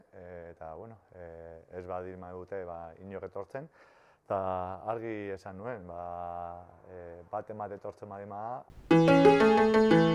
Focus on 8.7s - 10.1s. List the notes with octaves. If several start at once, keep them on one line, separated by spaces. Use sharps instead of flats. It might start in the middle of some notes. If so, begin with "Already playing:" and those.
E3
C#4
G#4
A3
A3
A3
E3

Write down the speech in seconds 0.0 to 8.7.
e, eta, bueno, e, ez badir dute, ba, inok etortzen, eta argi esan nuen, ba, e, bat emate etortzen badima,